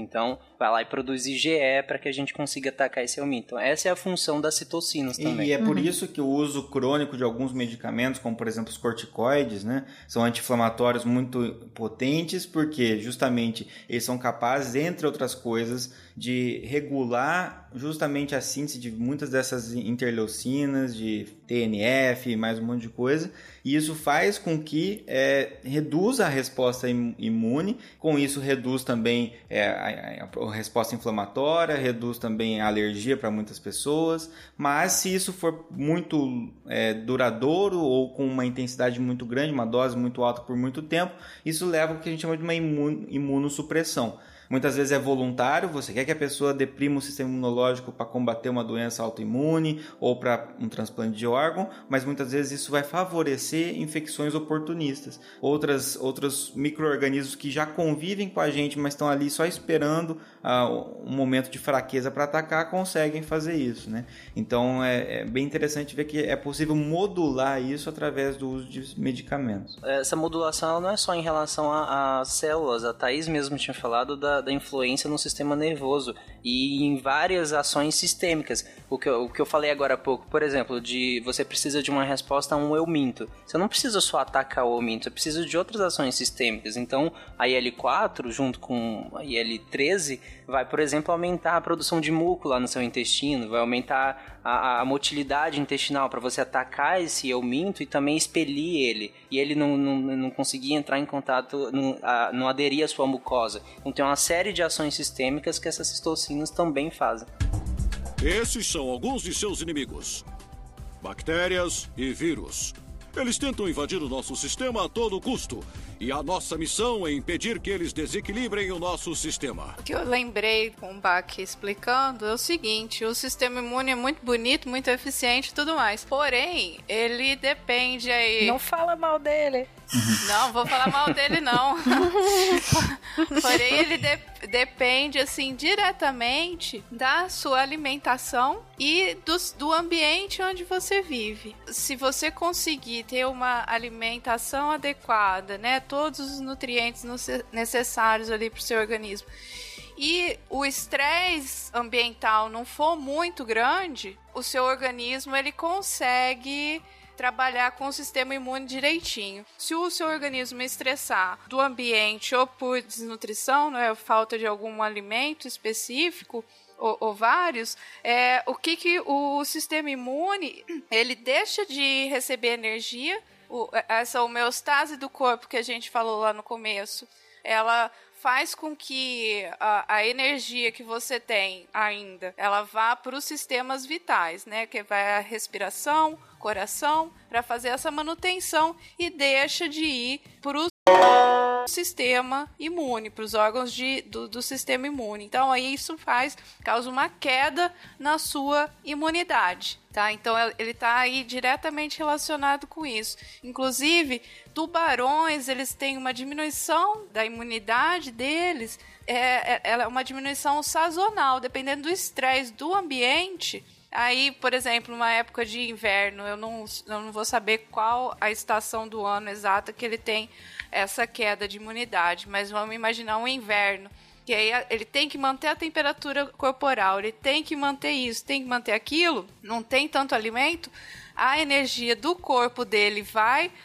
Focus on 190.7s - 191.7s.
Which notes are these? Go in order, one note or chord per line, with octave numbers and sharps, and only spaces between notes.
F#3
C#3
B3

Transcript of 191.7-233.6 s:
sistema imune, para os órgãos de, do, do sistema imune. Então aí isso faz, causa uma queda na sua imunidade. Tá, então ele está aí diretamente relacionado com isso. Inclusive, tubarões eles têm uma diminuição da imunidade deles, é, é, é uma diminuição sazonal, dependendo do estresse do ambiente. Aí, por exemplo, uma época de inverno, eu não, eu não vou saber qual a estação do ano exata que ele tem essa queda de imunidade, mas vamos imaginar um inverno. Que aí ele tem que manter a temperatura corporal, ele tem que manter isso, tem que manter aquilo, não tem tanto alimento, a energia do corpo dele vai